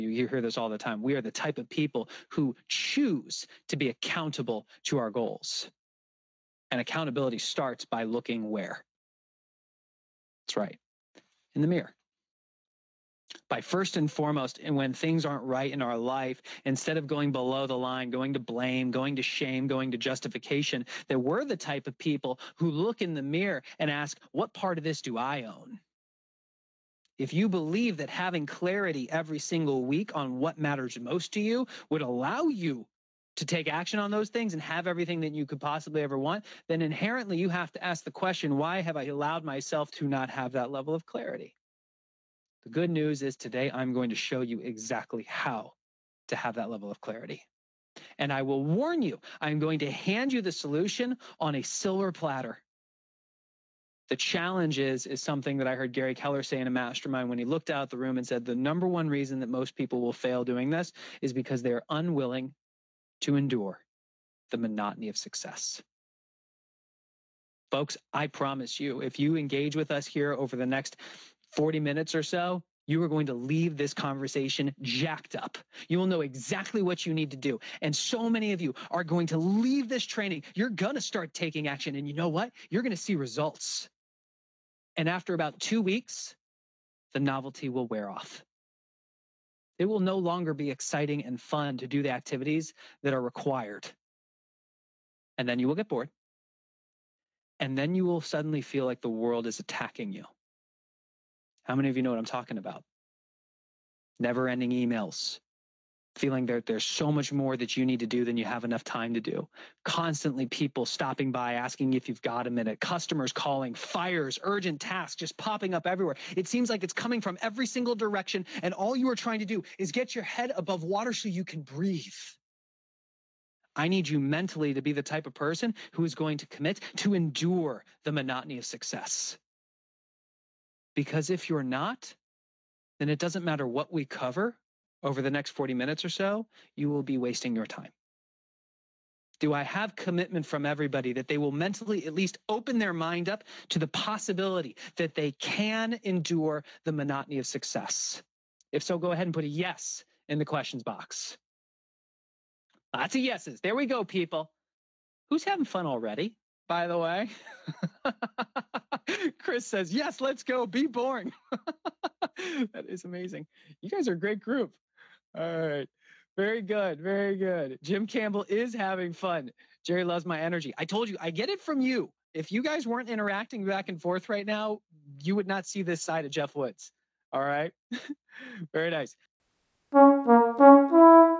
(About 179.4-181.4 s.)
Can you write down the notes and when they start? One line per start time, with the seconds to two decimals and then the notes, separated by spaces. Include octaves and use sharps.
179.95 C#4
180.27 A#3
180.60 C#4
180.93 E4